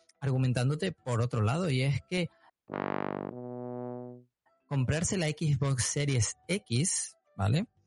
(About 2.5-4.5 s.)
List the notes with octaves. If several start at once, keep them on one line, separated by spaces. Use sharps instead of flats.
G1
B2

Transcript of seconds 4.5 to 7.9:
comprarse la Xbox Series X, ¿vale?